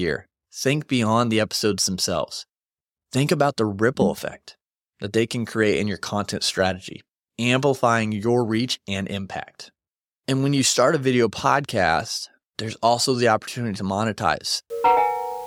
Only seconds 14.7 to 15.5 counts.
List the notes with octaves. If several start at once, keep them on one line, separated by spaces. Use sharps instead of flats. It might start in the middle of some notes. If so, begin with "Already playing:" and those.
Already playing: A#4 C#5
B4 F#5 A#5
E5 G#5